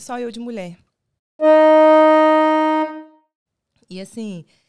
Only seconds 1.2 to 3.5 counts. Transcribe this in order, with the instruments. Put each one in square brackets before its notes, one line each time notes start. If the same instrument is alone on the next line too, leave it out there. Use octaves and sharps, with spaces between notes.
[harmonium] D#4 D#5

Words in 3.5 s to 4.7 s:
E assim,